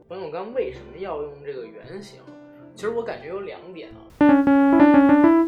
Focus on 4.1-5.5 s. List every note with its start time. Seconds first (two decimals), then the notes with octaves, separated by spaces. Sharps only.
4.21 D4
4.29 C#4
4.47 C#4
4.73 E4
4.80 D4
4.94 C#4
5.09 D4
5.24 E4